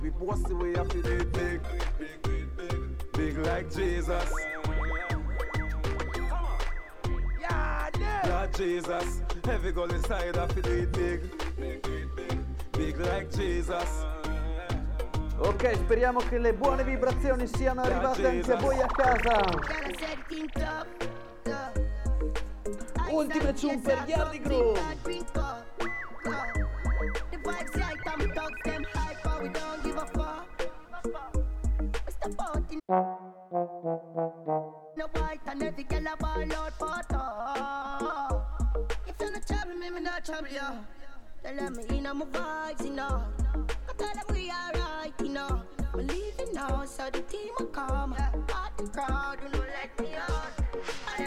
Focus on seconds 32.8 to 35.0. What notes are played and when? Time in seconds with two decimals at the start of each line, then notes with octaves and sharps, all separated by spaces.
32.90 F#3
33.53 F3
33.84 E3
34.16 E3
34.48 D#3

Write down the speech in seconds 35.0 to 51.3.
the white and every girl a ball out for talk. If you're not trouble me, me not trouble you. They let me in on my vibes, you know. I tell them we alright, you know. We're leaving now, so the team will come. Part the crowd, know, let me out. And